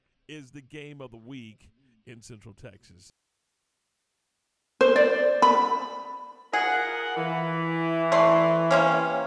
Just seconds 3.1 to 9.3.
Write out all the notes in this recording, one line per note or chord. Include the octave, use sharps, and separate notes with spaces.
C5
D5
B5
F4 G#4 A#4 F#5
E3
A3 D5 C6
C3 A#3 C#4